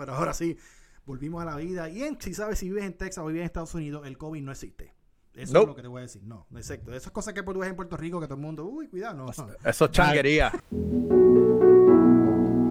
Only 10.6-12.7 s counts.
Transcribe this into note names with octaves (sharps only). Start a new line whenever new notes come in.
E1
E2
B1 F#4
B2
A4
B1
F#4
B2
B1 E4
B2
B1
B2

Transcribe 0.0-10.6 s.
pero ahora sí, volvimos a la vida. Y en, si sabes, si vives en Texas o vives en Estados Unidos, el COVID no existe. Eso Nope. es lo que te voy a decir. No, exacto. Esas cosas que tú ves en Puerto Rico que todo el mundo, uy, cuidado, no. Eso es changuería.